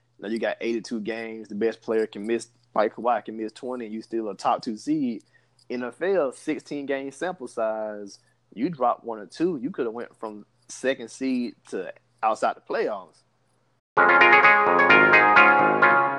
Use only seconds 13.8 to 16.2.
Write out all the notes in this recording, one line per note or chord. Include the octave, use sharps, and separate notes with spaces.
F2 G#3 C#4
C#4 F4
G#3 F4 A#4
G#4 C#5
G#3 G#4 C#5
F2
C#5
G#1 F4 A#4
G#2 D#4 G#4
G#2 C#4 F4
G#1
C#3 C#4 F4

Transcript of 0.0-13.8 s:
know, you got 82 games, the best player can miss, like Kawhi can miss 20, and you still a top two seed. NFL, 16 game sample size, you drop one or two, you could have went from second seed to outside the playoffs.